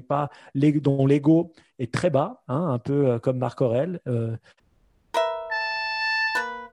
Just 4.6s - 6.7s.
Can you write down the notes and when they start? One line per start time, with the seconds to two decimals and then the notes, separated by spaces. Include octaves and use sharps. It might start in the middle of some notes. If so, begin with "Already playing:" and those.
5.14 A#4 B4 E5
5.52 A5
6.35 A#3 B4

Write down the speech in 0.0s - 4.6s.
est pas dont l'ego est très bas, hein, un peu euh, comme Marc Aurel, euh,